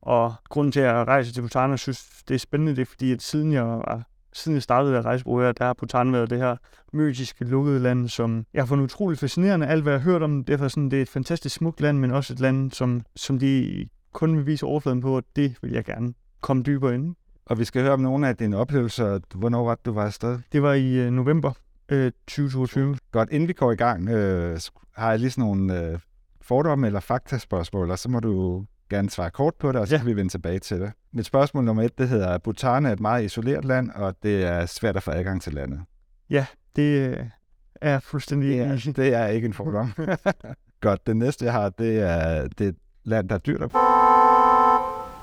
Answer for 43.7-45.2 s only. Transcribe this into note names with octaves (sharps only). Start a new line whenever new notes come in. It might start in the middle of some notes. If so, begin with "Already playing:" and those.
B3 C4 A4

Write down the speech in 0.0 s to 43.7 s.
Og grunden til, at jeg rejser til Bhutan og synes, det er spændende, det er fordi, at siden jeg var siden jeg startede at rejse her, der har Bhutan været det her mytiske, lukkede land, som jeg har fundet utroligt fascinerende. Alt, hvad jeg har hørt om, derfor sådan, det er et fantastisk smukt land, men også et land, som, som de kun vil vise overfladen på, og det vil jeg gerne komme dybere ind. Og vi skal høre om nogle af dine oplevelser. Hvornår var det, du var afsted? Det var i øh, november øh, 2022. Godt, inden vi går i gang, øh, har jeg lige sådan nogle øh, fordomme eller faktaspørgsmål, og så må du gerne svare kort på det, og så ja. kan vi vende tilbage til det. Mit spørgsmål nummer et, det hedder, Bhutan er et meget isoleret land, og det er svært at få adgang til landet. Ja, det er fuldstændig Ja, det er ikke en fordom. Godt, det næste jeg har, det er, det er et land, der er dyrt at